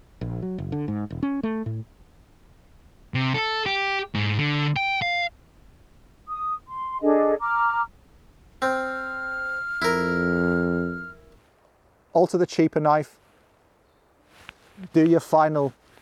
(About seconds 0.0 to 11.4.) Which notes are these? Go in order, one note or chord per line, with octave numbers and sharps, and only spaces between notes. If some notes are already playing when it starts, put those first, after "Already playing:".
A#1
F#3
F#1
D3
G#2
E1
C#4
A3
A2
C3
A4
G4
G#2
D3
G5
F5
D#6
C6
D4 G#4 A4 D#5
A#5 D6 F6
C4 F6
F2 E4 A#4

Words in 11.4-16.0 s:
Alter the cheaper knife. Do your final